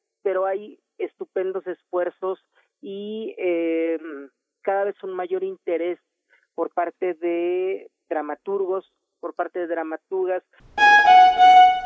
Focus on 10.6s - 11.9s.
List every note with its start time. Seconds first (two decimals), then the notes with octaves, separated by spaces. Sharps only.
10.78 G#5
11.07 F#5
11.38 F#5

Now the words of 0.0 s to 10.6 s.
pero hay estupendos esfuerzos y eh, cada vez un mayor interés por parte de dramaturgos, por parte de dramaturgas,